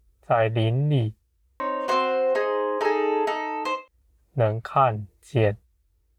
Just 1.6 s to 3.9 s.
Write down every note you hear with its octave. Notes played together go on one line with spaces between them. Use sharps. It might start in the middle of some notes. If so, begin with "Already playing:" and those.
Already playing: C4 D#4 C#5
C4 D#4 F#4 C5
D#4 G#4
D#4 G#4 A4
D#4 A4
C5